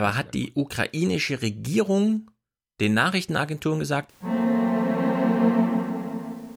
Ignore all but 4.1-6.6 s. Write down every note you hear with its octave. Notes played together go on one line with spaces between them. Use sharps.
E3 F#3 A3 A#3 C4